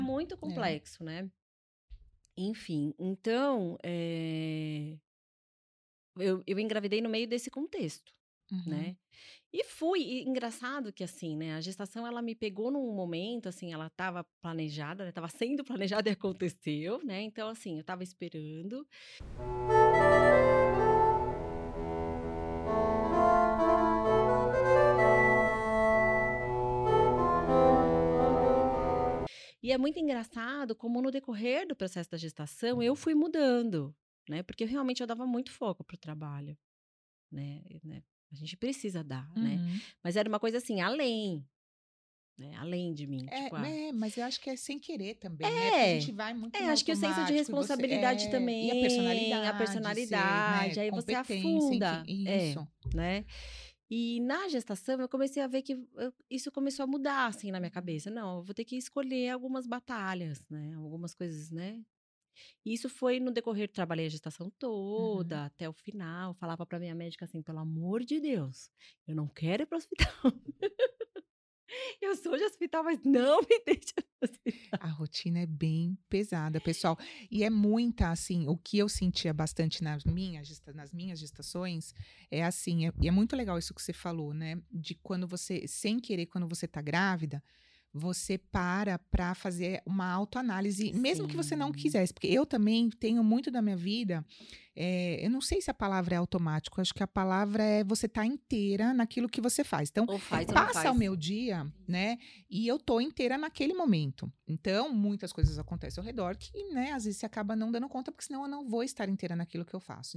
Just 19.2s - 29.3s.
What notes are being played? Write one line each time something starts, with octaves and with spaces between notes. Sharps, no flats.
B2
A4
E2
E5
D5
E5
D5
B2 C5
G4
E2 A4
E2
E2
E2
A3
E4
A3 F4
A3 E4
F4
E4
B2 A4
B4
B2 C5
C5
D5
A3 E5
A3
B2
B2
E2 A4
F4
E3
C4
E2
B3
C4
C3 B3
C4
E2 B3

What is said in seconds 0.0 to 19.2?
muito complexo, né? Enfim, então, é, eu, eu engravidei no meio desse contexto, Uhum. né? E fui, e engraçado que assim, né? A gestação, ela me pegou num momento, assim, ela estava planejada, né? Tava sendo planejada e aconteceu, né? Então, assim, eu tava esperando.